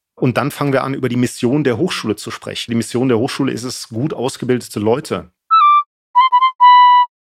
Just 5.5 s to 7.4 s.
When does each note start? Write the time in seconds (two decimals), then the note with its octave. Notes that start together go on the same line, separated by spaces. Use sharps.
5.51 E6
5.61 D6
6.15 B5
6.21 C6
6.32 B5
6.40 C6
6.60 B5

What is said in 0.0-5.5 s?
Und dann fangen wir an, über die Mission der Hochschule zu sprechen. Die Mission der Hochschule ist es, gut ausgebildete Leute